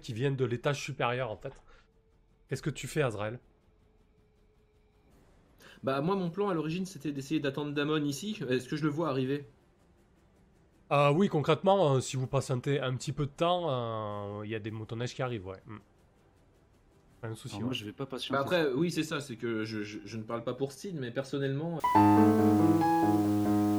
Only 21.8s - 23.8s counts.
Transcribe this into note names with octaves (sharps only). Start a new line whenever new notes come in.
B5
G#2 A5
A3
G#2
E3
E3 G#5
G#2
G#2
G#2